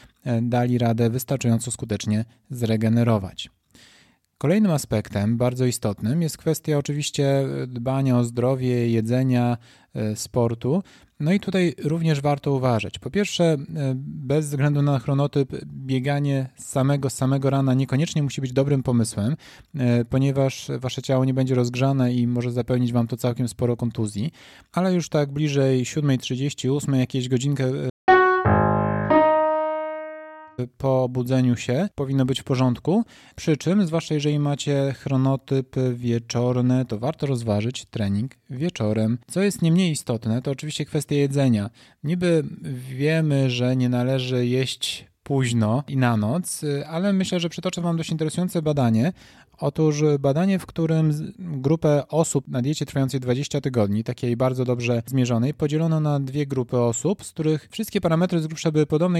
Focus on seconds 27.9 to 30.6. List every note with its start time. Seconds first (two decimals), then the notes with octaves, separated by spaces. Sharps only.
28.08 F#4
28.45 G#1
29.10 D#4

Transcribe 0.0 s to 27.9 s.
e, dali radę wystarczająco skutecznie zregenerować. Kolejnym aspektem, bardzo istotnym, jest kwestia oczywiście dbania o zdrowie, jedzenia, e, sportu. No i tutaj również warto uważać. Po pierwsze, e, bez względu na chronotyp, bieganie samego, samego rana niekoniecznie musi być dobrym pomysłem, e, ponieważ wasze ciało nie będzie rozgrzane i może zapewnić wam to całkiem sporo kontuzji, ale już tak bliżej 7.38, jakieś godzinkę e,